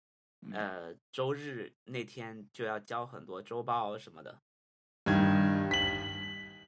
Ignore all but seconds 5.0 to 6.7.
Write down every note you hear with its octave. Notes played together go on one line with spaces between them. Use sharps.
G2 D#3 G#6
B6 F#7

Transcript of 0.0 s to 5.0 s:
嗯呃周日那天就要交很多周报什么的。